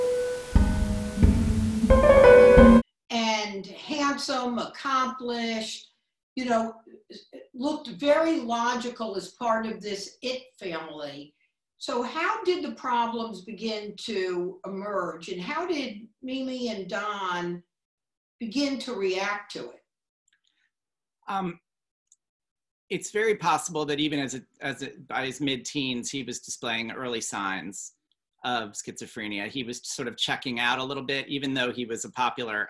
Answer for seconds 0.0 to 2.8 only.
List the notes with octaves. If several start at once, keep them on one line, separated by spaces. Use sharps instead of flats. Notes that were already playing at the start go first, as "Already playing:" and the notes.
Already playing: B4
G#3
A3
A3 C5
D5
C#5
C5
B4
A#3 C5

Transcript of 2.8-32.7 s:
and handsome, accomplished, you know, looked very logical as part of this it family. So how did the problems begin to emerge, and how did Mimi and Don begin to react to it? Um, it's very possible that even as a, as a, by his mid-teens, he was displaying early signs of schizophrenia. He was sort of checking out a little bit, even though he was a popular